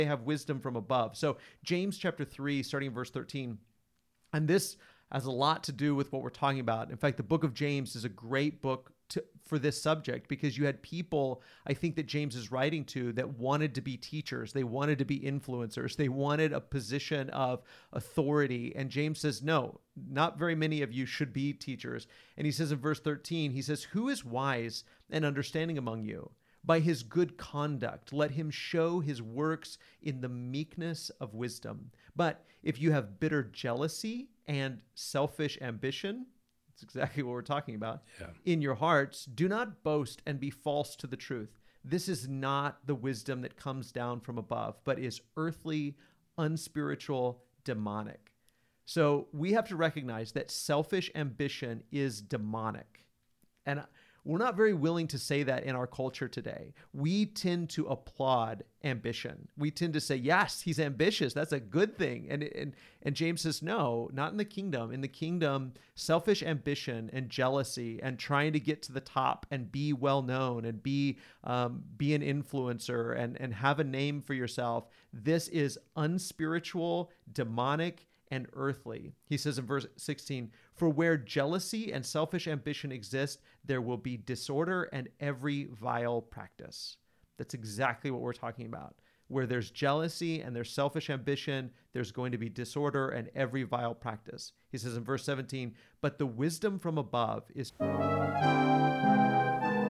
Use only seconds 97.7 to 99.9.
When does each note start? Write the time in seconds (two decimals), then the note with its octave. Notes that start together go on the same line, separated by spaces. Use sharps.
97.79 G2 D3 G3 A#3 C#4 D#5
97.99 E5
98.20 F5
98.34 G#5
98.40 D3 G3 C4 E4 G5
99.01 C3 E3 G#3 C4
99.61 D#3 G#3 B3 A5